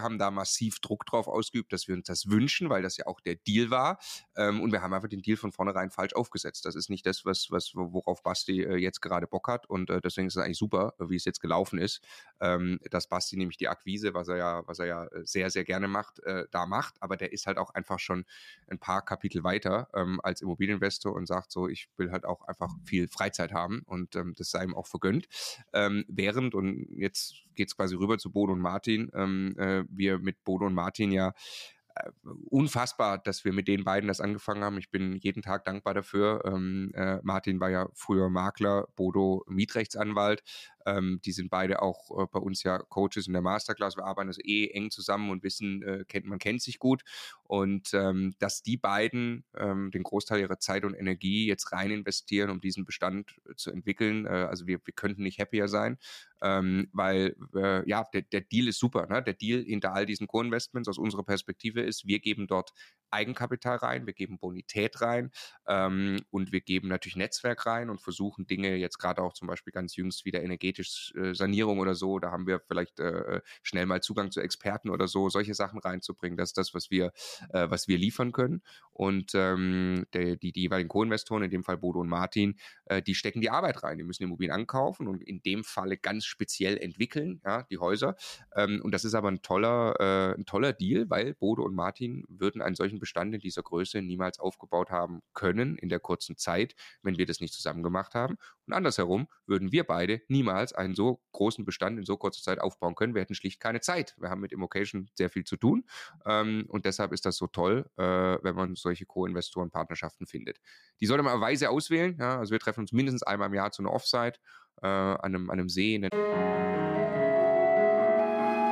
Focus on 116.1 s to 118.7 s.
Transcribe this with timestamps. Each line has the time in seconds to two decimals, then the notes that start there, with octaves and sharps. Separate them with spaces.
116.11 G#3 D#5
116.32 F#2
116.53 F#2
116.73 D#3
116.94 G#3 E5
117.03 D#5
117.12 C#3 E5
117.36 F#4
117.56 F#4
117.77 G#3
117.98 A#2
118.18 E4 G#5
118.39 A#2